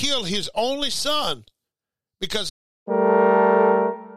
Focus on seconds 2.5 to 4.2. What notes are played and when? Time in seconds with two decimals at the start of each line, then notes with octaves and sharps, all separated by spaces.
2.89 G3 A3 A4 A#4